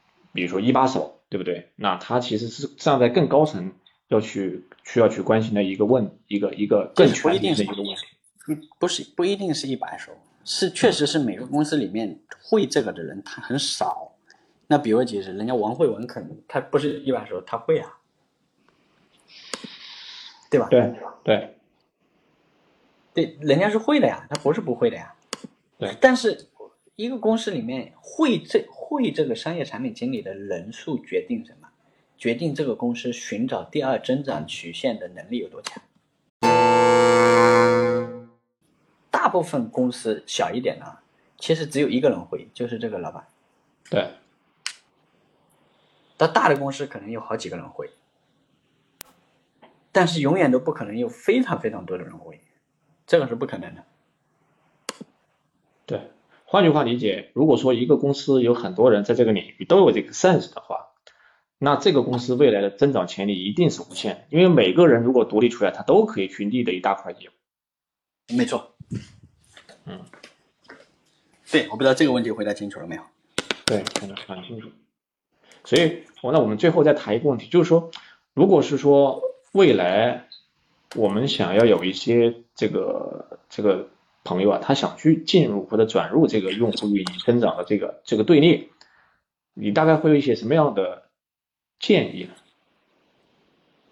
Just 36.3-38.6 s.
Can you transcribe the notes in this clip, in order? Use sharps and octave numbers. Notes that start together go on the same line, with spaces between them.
E2 A#2 B4 A5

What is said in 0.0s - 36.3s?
比如说一把手，对不对？那他其实是站在更高层要去需要去关心的一个问一个一个更全面的一个问题。嗯，不是不一定是一把手，是确实是每个公司里面会这个的人他很少。那比如其实，人家王慧文可能他不是一般说，他会啊。对吧？对对对，人家是会的呀，他不是不会的呀。对，但是一个公司里面会这会这个商业产品经理的人数决定什么？决定这个公司寻找第二增长曲线的能力有多强。